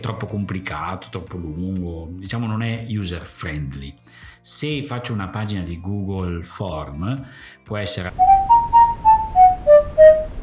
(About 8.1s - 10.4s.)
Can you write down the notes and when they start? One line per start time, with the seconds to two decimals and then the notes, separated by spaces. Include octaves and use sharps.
8.19 F#5
8.26 G5
8.50 A#5
8.73 A#5
9.05 A5
9.36 F#5
9.67 D5
9.98 D#5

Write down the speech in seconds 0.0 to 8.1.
è troppo complicato, troppo lungo, diciamo non è user friendly. Se faccio una pagina di Google Form può essere